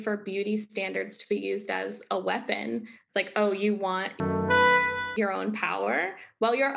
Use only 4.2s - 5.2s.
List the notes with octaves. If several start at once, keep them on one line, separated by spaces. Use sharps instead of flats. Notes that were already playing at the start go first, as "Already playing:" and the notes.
Already playing: F#2 D#3 F#3 A3
B4